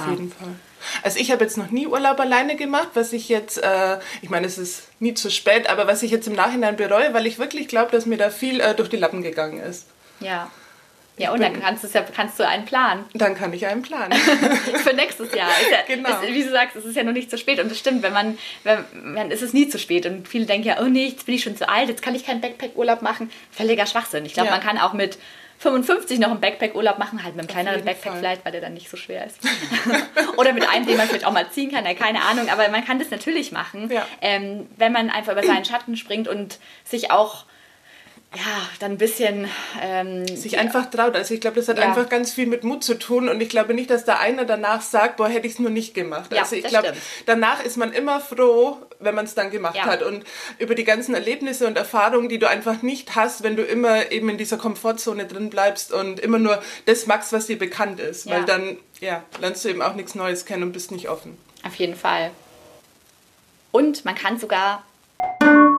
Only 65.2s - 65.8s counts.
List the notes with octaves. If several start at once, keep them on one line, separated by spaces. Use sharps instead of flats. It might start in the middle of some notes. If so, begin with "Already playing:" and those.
Already playing: F#5
D4
C#6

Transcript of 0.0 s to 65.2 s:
auf jeden Fall. Also ich habe jetzt noch nie Urlaub alleine gemacht, was ich jetzt, äh, ich meine, es ist nie zu spät, aber was ich jetzt im Nachhinein bereue, weil ich wirklich glaube, dass mir da viel äh, durch die Lappen gegangen ist. Ja. Ja, und dann kannst, ja, kannst du einen planen. Dann kann ich einen planen. Für nächstes Jahr. Ja, genau. Ist, wie du sagst, es ist ja noch nicht zu spät. Und das stimmt, wenn man, wenn, dann ist es nie zu spät. Und viele denken ja, oh nee, jetzt bin ich schon zu alt, jetzt kann ich keinen Backpack-Urlaub machen. Völliger Schwachsinn. Ich glaube, ja. man kann auch mit 55 noch einen Backpack-Urlaub machen, halt mit einem kleineren Backpack Fall. vielleicht, weil der dann nicht so schwer ist. Oder mit einem, den man vielleicht auch mal ziehen kann, ja, keine Ahnung. Aber man kann das natürlich machen, ja. ähm, wenn man einfach über seinen Schatten springt und sich auch ja, dann ein bisschen. Ähm, sich einfach traut. Also ich glaube, das hat ja. einfach ganz viel mit Mut zu tun und ich glaube nicht, dass da einer danach sagt, boah, hätte ich es nur nicht gemacht. Ja, also ich glaube, danach ist man immer froh, wenn man es dann gemacht ja. hat. Und über die ganzen Erlebnisse und Erfahrungen, die du einfach nicht hast, wenn du immer eben in dieser Komfortzone drin bleibst und immer nur das magst, was dir bekannt ist. Weil dann, ja, lernst du eben auch nichts Neues kennen und bist nicht offen. Auf jeden Fall. Und man kann sogar